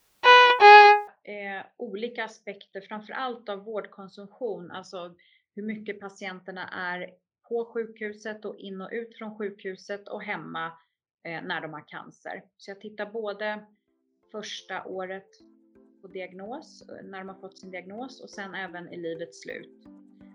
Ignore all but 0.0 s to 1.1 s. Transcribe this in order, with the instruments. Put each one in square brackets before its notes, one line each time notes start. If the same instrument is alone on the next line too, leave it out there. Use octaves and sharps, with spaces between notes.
[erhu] B4
G#4